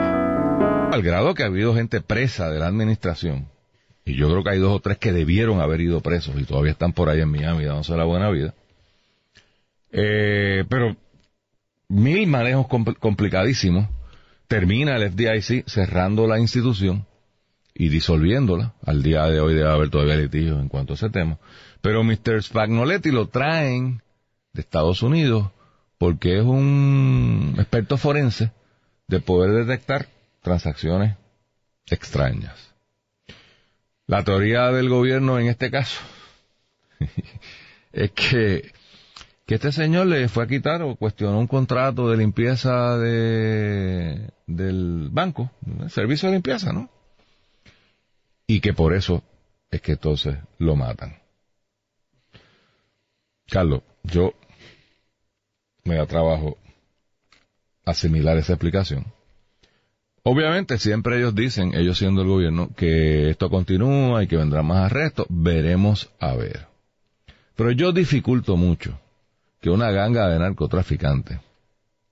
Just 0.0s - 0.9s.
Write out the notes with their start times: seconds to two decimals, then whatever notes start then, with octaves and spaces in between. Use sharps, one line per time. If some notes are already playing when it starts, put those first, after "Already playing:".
Already playing: F#2 B3 E4
0.13 B3
0.37 D3
0.60 G#3